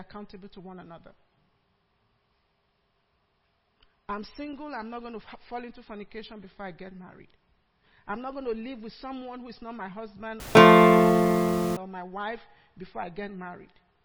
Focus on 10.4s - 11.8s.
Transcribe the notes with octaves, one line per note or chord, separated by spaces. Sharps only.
F3 A3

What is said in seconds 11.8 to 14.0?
or my wife before I get married.